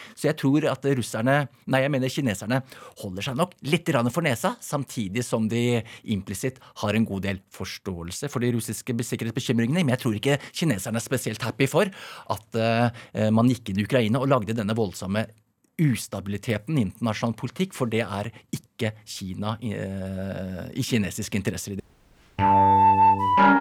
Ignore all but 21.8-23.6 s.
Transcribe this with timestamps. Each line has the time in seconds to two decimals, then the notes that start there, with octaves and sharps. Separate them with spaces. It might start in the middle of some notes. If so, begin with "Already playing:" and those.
22.39 G2 A5
23.19 B5
23.37 G3 C#4 A#4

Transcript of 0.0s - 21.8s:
Så jeg tror at russerne, nei, jeg mener kineserne, holder seg nok nok litt for nesa, samtidig som de implisitt har en god del forståelse for de russiske sikkerhetsbekymringene. Men jeg tror ikke kineserne er spesielt happy for at uh, man gikk inn i Ukraina og lagde denne voldsomme ustabiliteten i internasjonal politikk, for det er ikke Kina i, uh, i kinesiske interesser i